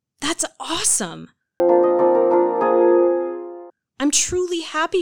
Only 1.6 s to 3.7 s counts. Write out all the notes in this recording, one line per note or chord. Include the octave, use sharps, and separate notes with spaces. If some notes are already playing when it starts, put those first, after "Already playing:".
Already playing: F3 C4 F5 G5
A#3 D4 F4
D#5
F3 C4 D#4 D5
A#4
A#3 D4 F4
A#3 D4 F4 G#4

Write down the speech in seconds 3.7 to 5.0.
I'm truly happy